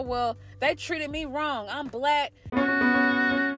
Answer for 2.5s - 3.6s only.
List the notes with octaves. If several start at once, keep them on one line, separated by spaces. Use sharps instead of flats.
B3
C#4 F#4
C#4
B3
C#4
C#4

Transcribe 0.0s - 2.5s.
well, they treated me wrong. I'm black